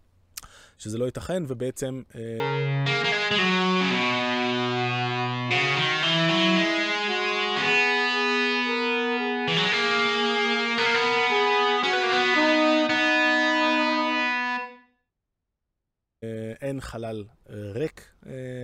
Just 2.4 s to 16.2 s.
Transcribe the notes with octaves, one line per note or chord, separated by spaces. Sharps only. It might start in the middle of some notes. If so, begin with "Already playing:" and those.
Already playing: C#3 A#4
A#3 G#4
A#3
G#3
G#3
F#3 F#4
C#3
B2 F#4
C#3 F#4
D#3
E3 E4
F#3
G#3
F#4
C#4
B3 G#4
G#4
A#4
G#4
E3
F#3
G#3
A#3 G#4
B3 A#4
A#3
B3
G#4
C#4 F#4
B3
A#3
B3
D#4
B3 D#4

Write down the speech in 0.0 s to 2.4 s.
שזה לא ייתכן, ובעצם